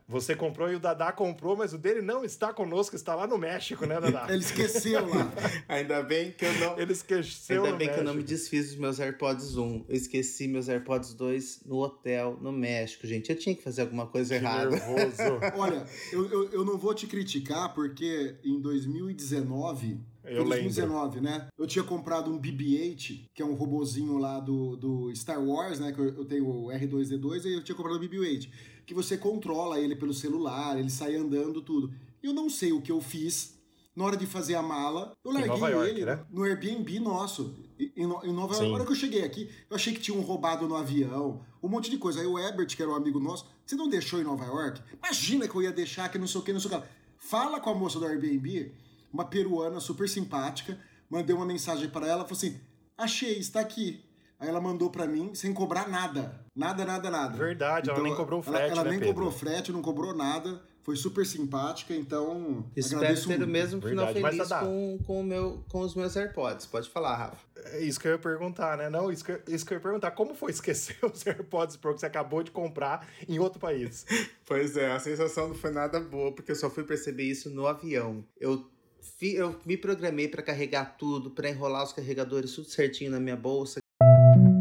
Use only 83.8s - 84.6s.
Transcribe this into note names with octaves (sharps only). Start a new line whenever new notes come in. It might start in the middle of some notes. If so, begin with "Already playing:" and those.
B2 E5
B2
F#3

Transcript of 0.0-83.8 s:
Você comprou e o Dadá comprou, mas o dele não está conosco, está lá no México, né, Dadá? Ele esqueceu lá. Ainda bem que eu não. Ele esqueceu. Ainda bem que eu não me desfiz dos meus AirPods 1. Eu esqueci meus AirPods 2 no hotel, no México, gente. Eu tinha que fazer alguma coisa que errada. Nervoso. Olha, eu, eu, eu não vou te criticar, porque em 2019 eu 2019, lembro. né? Eu tinha comprado um BB-8, que é um robozinho lá do, do Star Wars, né? Que eu, eu tenho o R2D2 e eu tinha comprado o BB-8. Que você controla ele pelo celular, ele sai andando, tudo. Eu não sei o que eu fiz na hora de fazer a mala. Eu larguei York, ele né? no Airbnb nosso. Em, Nova York. Na hora que eu cheguei aqui, eu achei que tinha um roubado no avião, um monte de coisa. Aí o Ebert, que era um amigo nosso, você não deixou em Nova York? Imagina que eu ia deixar que não sei o que, não sei o que. Fala com a moça do Airbnb uma peruana super simpática. Mandei uma mensagem para ela, falou assim: achei, está aqui. Aí ela mandou para mim sem cobrar nada. Nada, nada, nada. Verdade, então, ela nem cobrou frete. Ela, ela né, nem Pedro? cobrou frete, não cobrou nada. Foi super simpática, então. Espero ter o mesmo final Verdade, feliz com, com, o meu, com os meus AirPods. Pode falar, Rafa. É isso que eu ia perguntar, né? Não, isso que, isso que eu ia perguntar. Como foi esquecer os AirPods Pro que você acabou de comprar em outro país? pois é, a sensação não foi nada boa, porque eu só fui perceber isso no avião. Eu eu me programei para carregar tudo, para enrolar os carregadores tudo certinho na minha bolsa,